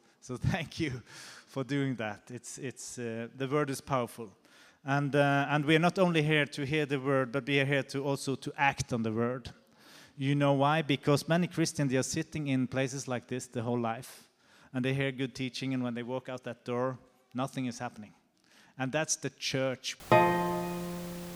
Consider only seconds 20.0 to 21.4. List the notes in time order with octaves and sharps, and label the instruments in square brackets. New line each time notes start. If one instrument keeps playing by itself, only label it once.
[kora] F3 D#5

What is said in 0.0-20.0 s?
So thank you for doing that. It's, it's, uh, the word is powerful. And, uh, and we are not only here to hear the word, but we are here to also to act on the word. You know why? Because many Christians, they are sitting in places like this the whole life, and they hear good teaching, and when they walk out that door, nothing is happening. And that's the church